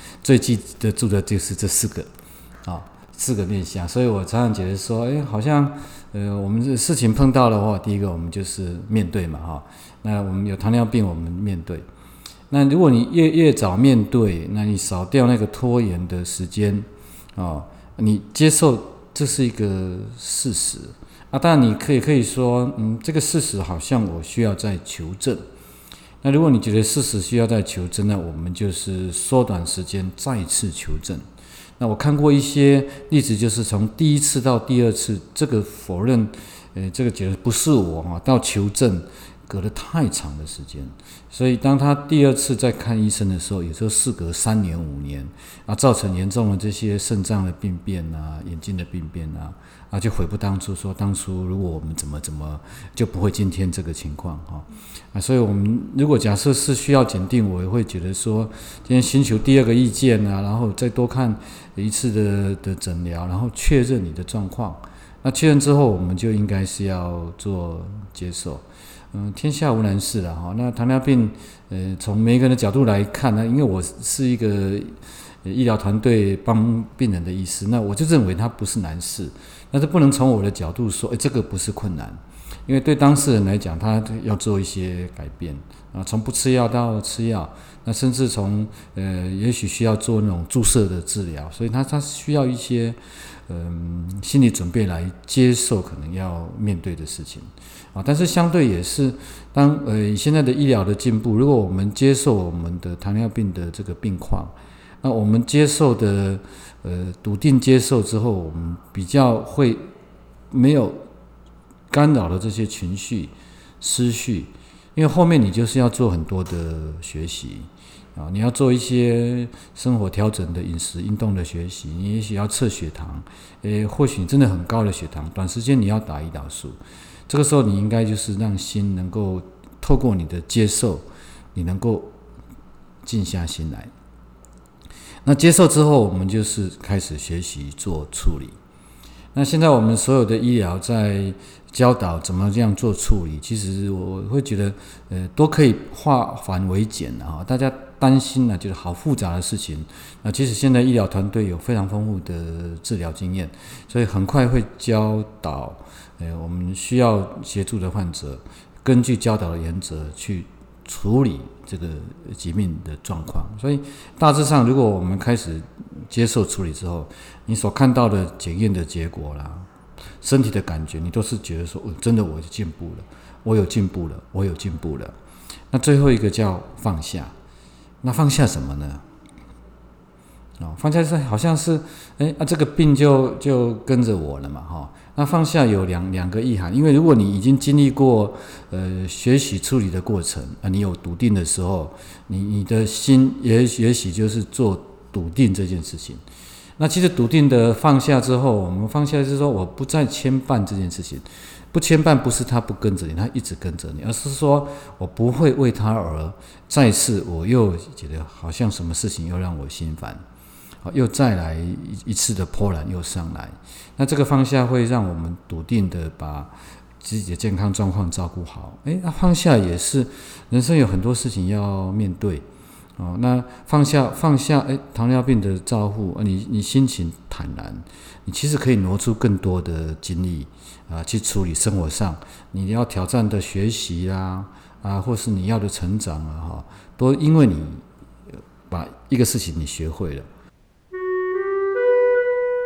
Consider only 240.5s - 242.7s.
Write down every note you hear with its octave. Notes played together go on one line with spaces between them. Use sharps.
F#4
G4
B4
B4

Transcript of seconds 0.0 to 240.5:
最记得住的就是这四个啊，四个面相。所以我常常觉得说，哎，好像呃，我们这事情碰到的话，第一个我们就是面对嘛，哈。那我们有糖尿病，我们面对。那如果你越越早面对，那你少掉那个拖延的时间啊，你接受这是一个事实。啊，当然你可以可以说，嗯，这个事实好像我需要再求证。那如果你觉得事实需要再求证，那我们就是缩短时间再次求证。那我看过一些例子，就是从第一次到第二次，这个否认，呃，这个觉得不是我啊，到求证。隔了太长的时间，所以当他第二次再看医生的时候，有时候事隔三年五年，啊，造成严重的这些肾脏的病变啊，眼睛的病变啊，啊，就悔不当初，说当初如果我们怎么怎么，就不会今天这个情况哈，啊，所以我们如果假设是需要检定，我也会觉得说，今天寻求第二个意见啊，然后再多看一次的的诊疗，然后确认你的状况，那确认之后，我们就应该是要做接受。嗯，天下无难事了哈。那糖尿病，呃，从每个人的角度来看呢，因为我是一个医疗团队帮病人的医师，那我就认为它不是难事。但是不能从我的角度说，哎，这个不是困难，因为对当事人来讲，他要做一些改变啊，从不吃药到吃药，那甚至从呃，也许需要做那种注射的治疗，所以他他需要一些。嗯，心理准备来接受可能要面对的事情啊，但是相对也是，当呃现在的医疗的进步，如果我们接受我们的糖尿病的这个病况，那我们接受的呃笃定接受之后，我们比较会没有干扰了这些情绪思绪，因为后面你就是要做很多的学习。啊，你要做一些生活调整的饮食、运动的学习，你也许要测血糖，诶，或许真的很高的血糖，短时间你要打胰岛素，这个时候你应该就是让心能够透过你的接受，你能够静下心来。那接受之后，我们就是开始学习做处理。那现在我们所有的医疗在教导怎么这样做处理，其实我会觉得，呃，都可以化繁为简啊，大家。担心呢，就是好复杂的事情。那其实现在医疗团队有非常丰富的治疗经验，所以很快会教导，呃，我们需要协助的患者，根据教导的原则去处理这个疾病的状况。所以大致上，如果我们开始接受处理之后，你所看到的检验的结果啦，身体的感觉，你都是觉得说，哦，真的我进步了，我有进步了，我有进步了。那最后一个叫放下，那放下什么呢？哦，放下是好像是，哎，啊，这个病就就跟着我了嘛，哈。那放下有两两个意涵，因为如果你已经经历过，呃，学习处理的过程啊，你有笃定的时候，你你的心也也许就是做笃定这件事情。那其实笃定的放下之后，我们放下是说我不再牵绊这件事情，不牵绊不是他不跟着你，他一直跟着你，而是说我不会为他而再次我又觉得好像什么事情又让我心烦。好，又再来一一次的波澜又上来，那这个放下会让我们笃定的把自己的健康状况照顾好。诶，那放下也是人生有很多事情要面对哦。那放下放下，诶，糖尿病的照顾，你你心情坦然，你其实可以挪出更多的精力啊，去处理生活上你要挑战的学习啊啊，或是你要的成长啊，哈，都因为你把一个事情你学会了。